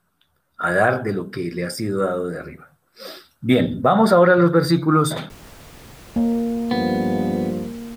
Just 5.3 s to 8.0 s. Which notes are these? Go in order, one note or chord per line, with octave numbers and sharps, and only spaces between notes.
A#3
G2 F3 B3